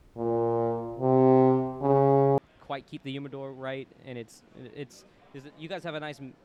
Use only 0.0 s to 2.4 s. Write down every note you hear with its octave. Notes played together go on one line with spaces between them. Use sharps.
A#2
C3
C#3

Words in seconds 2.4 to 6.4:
quite keep the humidor right and it's it's it, you guys have a nice